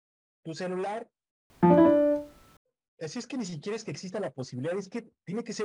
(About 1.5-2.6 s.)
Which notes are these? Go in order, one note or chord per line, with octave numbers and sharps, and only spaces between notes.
F3
D4
E4
D4